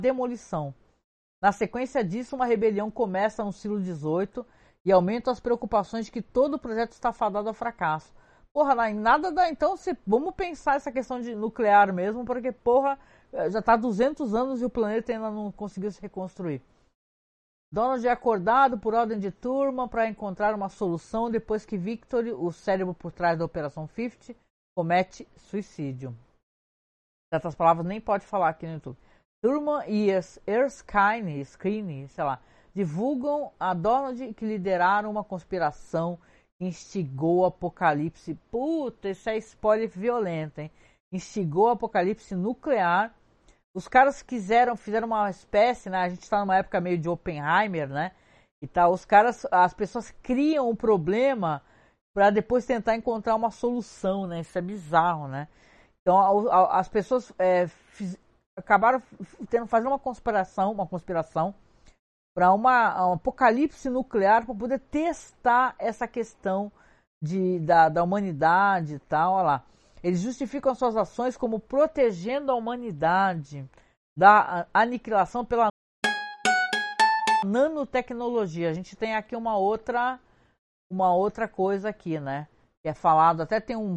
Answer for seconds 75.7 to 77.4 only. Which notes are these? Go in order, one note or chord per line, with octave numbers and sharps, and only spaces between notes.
G#5
F#5
G#5
A5
A5